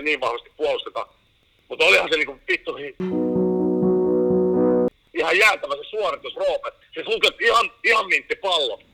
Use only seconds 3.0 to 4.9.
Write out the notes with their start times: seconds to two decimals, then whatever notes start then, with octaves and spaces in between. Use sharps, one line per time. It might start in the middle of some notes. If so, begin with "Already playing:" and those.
Already playing: F#3
3.11 B3 D#4
3.35 F#3
3.59 B3 D#4
3.82 F#3
4.05 B3 D#4
4.30 F#3
4.54 B3 D#4